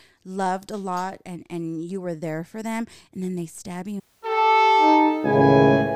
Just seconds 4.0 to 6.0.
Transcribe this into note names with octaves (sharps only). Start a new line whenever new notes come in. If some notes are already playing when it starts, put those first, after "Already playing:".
G4 A4
D#4
C#2 A2 D#3 E3 E4 G#5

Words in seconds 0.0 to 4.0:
loved a lot and and you were there for them and then they stab you